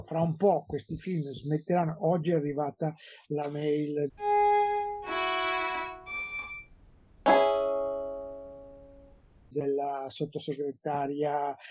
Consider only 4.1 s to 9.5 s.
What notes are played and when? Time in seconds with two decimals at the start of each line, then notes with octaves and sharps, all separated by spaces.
4.20 G#4
5.05 E4 F#4
6.08 D6
7.26 C#4 E4 G#4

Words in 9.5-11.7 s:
della sottosegretaria